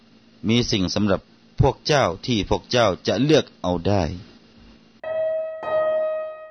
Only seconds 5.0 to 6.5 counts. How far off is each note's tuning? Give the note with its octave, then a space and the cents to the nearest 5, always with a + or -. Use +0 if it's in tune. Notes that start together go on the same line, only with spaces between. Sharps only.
D#5 +40
D#5 +10